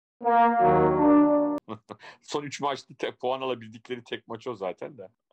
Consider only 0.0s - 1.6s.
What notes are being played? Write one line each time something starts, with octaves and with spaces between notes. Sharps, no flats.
A#3
D#2 D#3 F#3
D4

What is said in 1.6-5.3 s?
Son 3 maçta tek puan alabildikleri tek maç o zaten de.